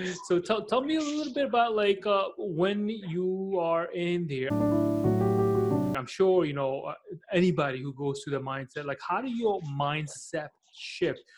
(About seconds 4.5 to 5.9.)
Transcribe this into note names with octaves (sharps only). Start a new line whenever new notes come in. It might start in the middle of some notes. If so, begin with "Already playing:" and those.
Already playing: A2 F#3 D4
D4
E4
A2 F#3 F#4
G4
G4
F#4
C3 F#3 D4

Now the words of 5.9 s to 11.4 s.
I'm sure you know uh, anybody who goes through the mindset like how do your mindset shift